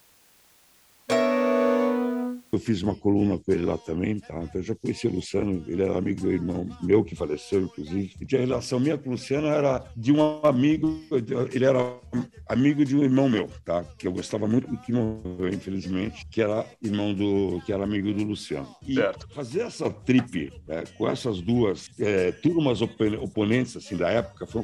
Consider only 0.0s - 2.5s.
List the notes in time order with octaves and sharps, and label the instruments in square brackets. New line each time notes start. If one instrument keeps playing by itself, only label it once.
[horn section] B3 [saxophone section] D4 C#5 [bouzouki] A#4 E5